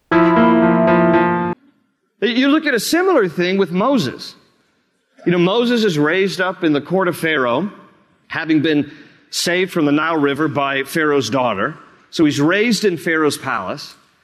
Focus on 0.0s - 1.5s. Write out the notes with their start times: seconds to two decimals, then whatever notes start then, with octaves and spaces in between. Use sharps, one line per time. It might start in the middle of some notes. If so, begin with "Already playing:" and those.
0.11 F3 E4
0.36 A#3
0.62 F3
0.87 F3
1.13 F3